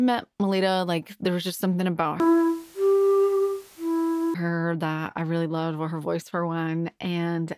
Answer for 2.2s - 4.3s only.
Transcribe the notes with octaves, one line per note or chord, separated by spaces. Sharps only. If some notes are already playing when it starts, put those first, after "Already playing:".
Already playing: E4
G4
E4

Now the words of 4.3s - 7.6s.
her that I really loved, her voice for one, and